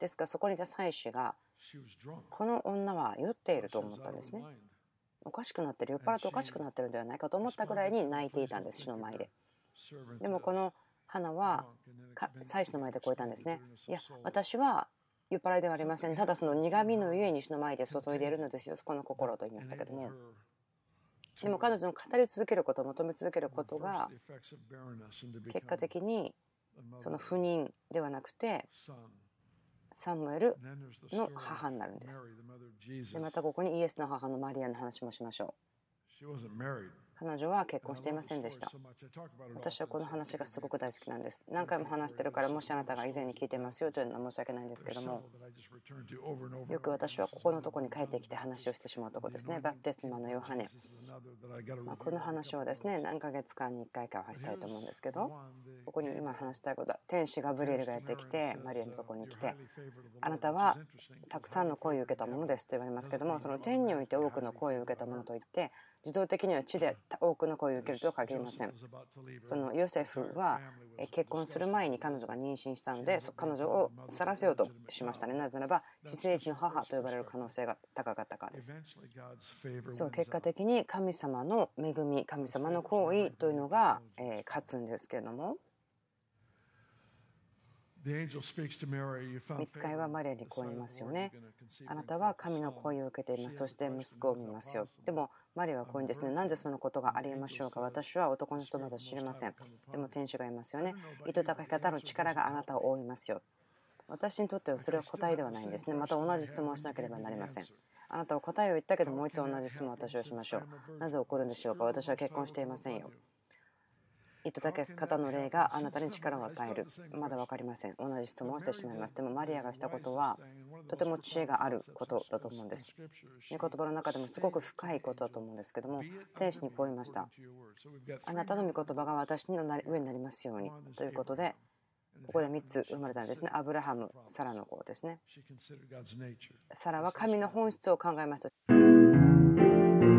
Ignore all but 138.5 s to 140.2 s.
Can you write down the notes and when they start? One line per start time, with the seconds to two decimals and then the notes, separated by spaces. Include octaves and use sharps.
138.69 B2 G#3 B3 E4
139.13 E2 C#3 E3
139.57 F3 A3 D4 G4
140.01 A#2 F3 A#3